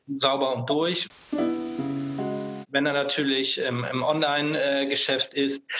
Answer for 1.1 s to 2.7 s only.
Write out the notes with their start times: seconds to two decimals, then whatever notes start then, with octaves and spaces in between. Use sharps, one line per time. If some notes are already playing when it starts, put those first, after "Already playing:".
1.32 D4
1.38 B3 E4
1.78 C#3
2.18 G#3 F#4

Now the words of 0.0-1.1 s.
sauber und durch.